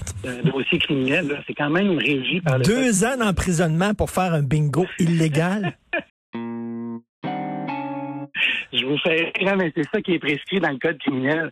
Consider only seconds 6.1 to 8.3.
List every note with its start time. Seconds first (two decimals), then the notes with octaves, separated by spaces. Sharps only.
6.35 A#2
7.24 D#3 G3 C4 D4 F#5
7.67 C#3 C#4 D4 C#5 G#5 A5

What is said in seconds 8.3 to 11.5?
Je vous fais rire, mais c'est ça qui est prescrit dans le code criminel.